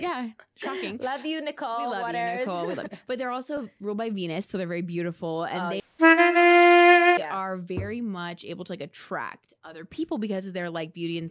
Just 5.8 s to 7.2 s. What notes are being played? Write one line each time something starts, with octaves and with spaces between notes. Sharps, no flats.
E4
F4
F4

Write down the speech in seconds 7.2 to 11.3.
yeah. are very much able to like attract other people because of their like beauty and